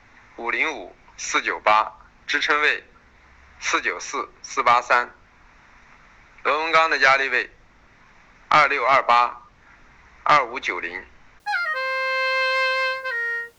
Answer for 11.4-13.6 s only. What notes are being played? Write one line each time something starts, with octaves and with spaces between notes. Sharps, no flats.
G#5
F5
D#5
C5
C5
A#4